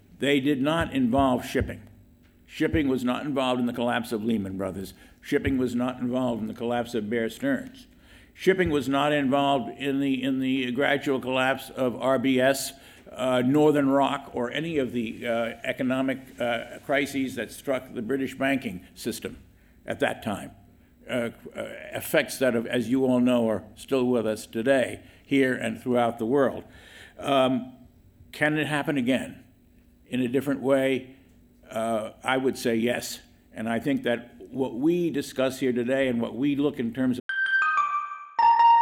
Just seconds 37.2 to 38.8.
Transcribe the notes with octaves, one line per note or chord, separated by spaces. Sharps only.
G6
G6
D#6
D6
A#5
A5
A#5